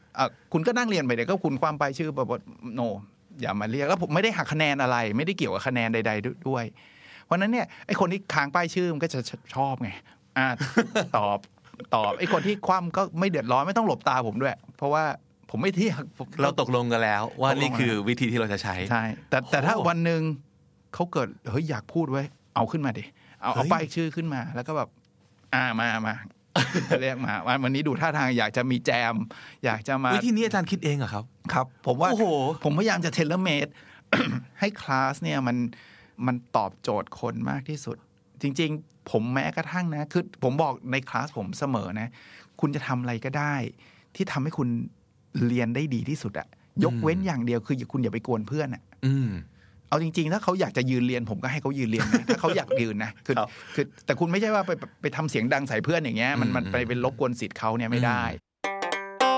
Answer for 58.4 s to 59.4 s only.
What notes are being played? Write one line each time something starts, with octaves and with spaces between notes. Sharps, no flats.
G3
F3
G3
G3 C4